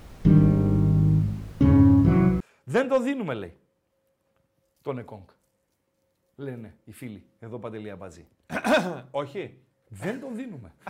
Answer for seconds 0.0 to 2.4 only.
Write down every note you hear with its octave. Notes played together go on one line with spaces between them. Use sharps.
G#1 D#3 G3 D4
F2 G#2 C#3 C#4
C2 E3 F#3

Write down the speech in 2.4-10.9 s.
Δεν το δίνουμε, λέει. Τον Εκόνγκ. Λένε οι φίλοι, εδώ παντελή αμπατζή. Όχι. Δεν τον δίνουμε.